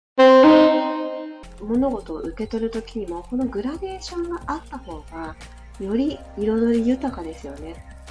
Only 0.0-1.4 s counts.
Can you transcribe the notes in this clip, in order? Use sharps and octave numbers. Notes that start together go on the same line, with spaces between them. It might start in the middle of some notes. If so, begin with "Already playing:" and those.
C4
D#4